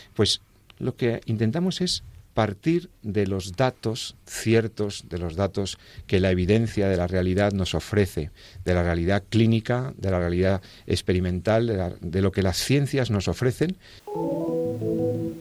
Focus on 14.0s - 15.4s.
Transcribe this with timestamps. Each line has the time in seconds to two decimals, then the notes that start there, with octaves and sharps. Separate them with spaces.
14.07 G#4
14.15 E3 A4
14.24 C#4
14.32 E3 D4
14.40 E4
14.48 E3 B3
14.65 A2
14.81 E3 A3
14.99 A2 B3
15.15 E3